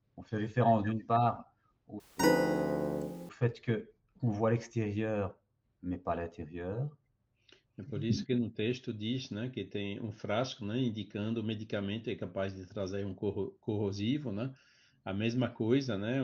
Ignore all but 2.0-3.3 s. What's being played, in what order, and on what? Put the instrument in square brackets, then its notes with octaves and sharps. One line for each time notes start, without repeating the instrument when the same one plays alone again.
[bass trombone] D2 [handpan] F3 C4 G#4 [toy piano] C#4 D#4 [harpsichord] B4 A#5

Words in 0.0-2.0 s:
On fait référence d'une part au